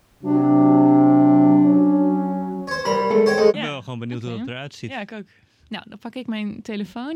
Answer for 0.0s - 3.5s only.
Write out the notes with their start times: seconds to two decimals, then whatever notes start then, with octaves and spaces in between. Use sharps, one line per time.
0.23 C3 F#3 D4
1.65 C#4
2.67 C5 C#5
2.85 G3 A#4 B5
3.10 G#3 A4
3.26 C5 C#5 G5
3.38 G#3 A4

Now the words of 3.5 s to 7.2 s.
Ik ben wel gewoon benieuwd hoe dat eruit ziet. Ja, ik ook. Nou, dan pak ik mijn telefoon.